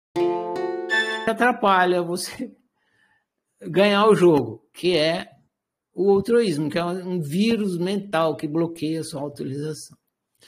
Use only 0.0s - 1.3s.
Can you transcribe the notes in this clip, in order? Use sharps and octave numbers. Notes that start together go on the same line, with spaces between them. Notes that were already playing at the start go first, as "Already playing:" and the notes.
F3 A3
F#4
A3 A6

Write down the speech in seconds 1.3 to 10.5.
atrapalha você ganhar o jogo, que é o altruísmo, que é um vírus mental que bloqueia a sua autorização.